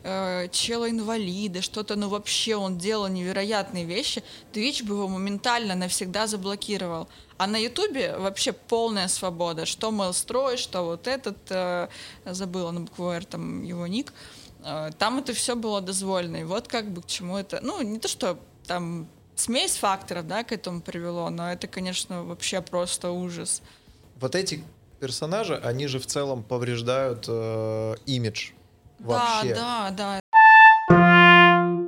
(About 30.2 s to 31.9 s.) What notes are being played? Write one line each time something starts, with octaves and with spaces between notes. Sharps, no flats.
A5
F3 F4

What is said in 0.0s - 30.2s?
э, чела-инвалида, что-то, ну вообще он делал невероятные вещи. Твич бы его моментально навсегда заблокировал. А на Ютубе вообще полная свобода. Что Mail что вот этот, э, забыла на букву «Р», там его ник, э, там это все было дозволено. И вот как бы к чему это... Ну, не то, что там смесь факторов, да, к этому привело, но это, конечно, вообще просто ужас. Вот эти персонажи, они же в целом повреждают э, имидж вообще. Да, да, да,